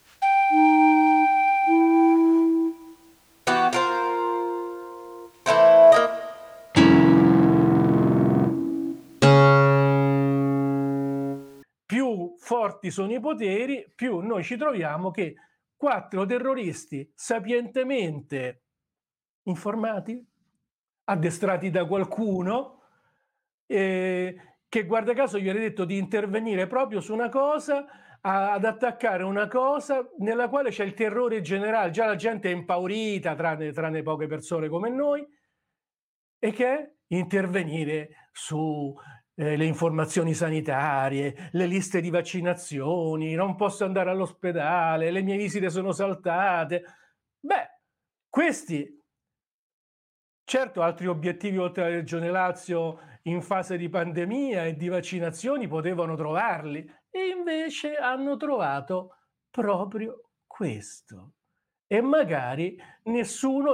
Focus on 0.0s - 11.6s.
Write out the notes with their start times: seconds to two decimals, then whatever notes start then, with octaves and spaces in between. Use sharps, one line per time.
0.22 G5
0.51 D#4
1.68 E4
3.47 E3 B3 F#4 G4
3.73 F4 A#4 C5
5.46 E3 A3 E4 C5
5.92 A#3 E4 D#5
6.76 C2 F2 C#4 E4 A#5
9.22 C#3 C#4